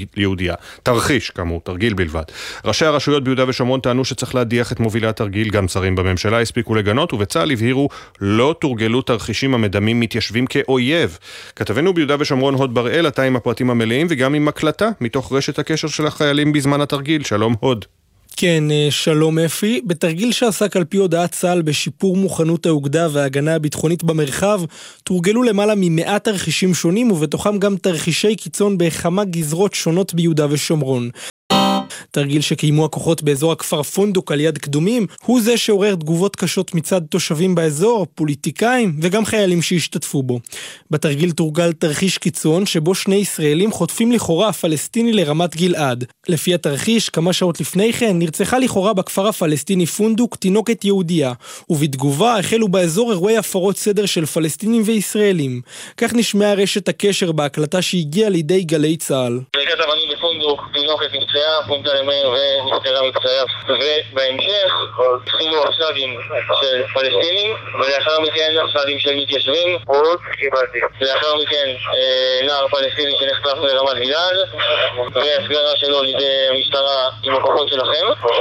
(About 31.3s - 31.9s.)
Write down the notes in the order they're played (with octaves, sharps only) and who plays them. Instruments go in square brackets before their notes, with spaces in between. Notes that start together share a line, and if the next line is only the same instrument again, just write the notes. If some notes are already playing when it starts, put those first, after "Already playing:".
[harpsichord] G3 C4 D#4 G4